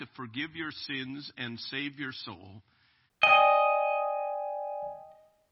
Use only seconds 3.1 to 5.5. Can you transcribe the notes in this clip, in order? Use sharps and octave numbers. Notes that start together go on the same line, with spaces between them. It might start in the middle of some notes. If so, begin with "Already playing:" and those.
D5 D#5 G5 G#5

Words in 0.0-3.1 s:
to forgive your sins and save your soul,